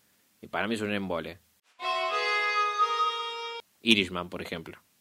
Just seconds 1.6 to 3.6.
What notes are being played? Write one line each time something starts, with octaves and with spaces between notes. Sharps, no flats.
F#4 E5 C6
G#4 B4 D#6
A#4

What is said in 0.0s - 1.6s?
Y para mí son un embole.